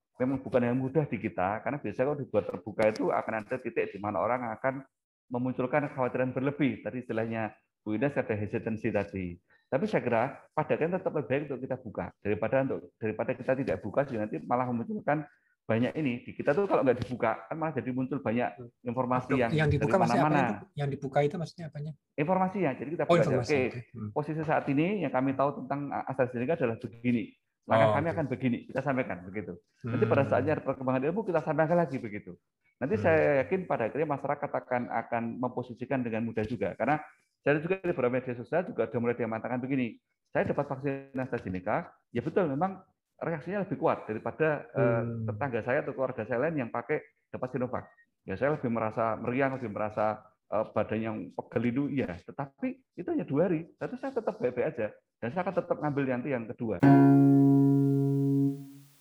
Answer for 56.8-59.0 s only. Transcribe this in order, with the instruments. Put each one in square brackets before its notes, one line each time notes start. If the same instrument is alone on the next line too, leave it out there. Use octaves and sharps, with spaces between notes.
[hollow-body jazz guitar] C#3 F4